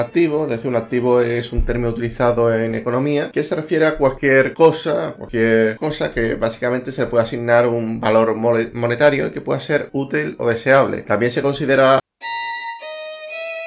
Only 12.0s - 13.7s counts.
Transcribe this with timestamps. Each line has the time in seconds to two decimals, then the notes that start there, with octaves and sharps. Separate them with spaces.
12.21 A#5 B6
12.80 D#5
13.29 E5 D#7